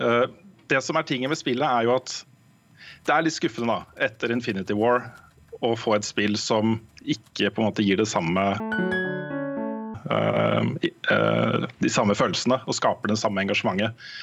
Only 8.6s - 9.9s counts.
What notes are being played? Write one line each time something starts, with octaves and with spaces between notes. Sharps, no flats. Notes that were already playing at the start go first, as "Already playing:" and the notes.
Already playing: A3
F#6
F#3
G#6
D3
C#4
A3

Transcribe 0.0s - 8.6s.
det som er tingen med spillet, er jo at det er litt skuffende da, etter Infinity War å få et spill som ikke på en måte gir det samme,